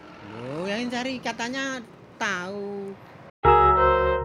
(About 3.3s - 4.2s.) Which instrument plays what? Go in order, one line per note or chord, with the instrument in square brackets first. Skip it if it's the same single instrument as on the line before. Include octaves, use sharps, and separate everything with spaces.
[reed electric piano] C#2 F#4 E6 [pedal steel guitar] F#3 E5 [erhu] G#4 [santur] A#4
[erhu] C5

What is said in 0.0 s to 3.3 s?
Loh, yang cari katanya tahu.